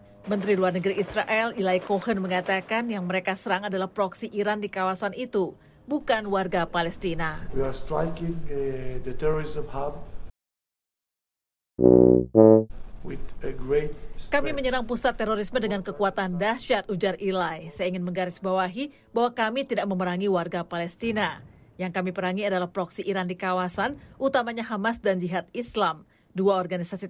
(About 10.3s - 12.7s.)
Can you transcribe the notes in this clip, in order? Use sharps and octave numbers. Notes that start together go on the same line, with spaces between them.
B1
A2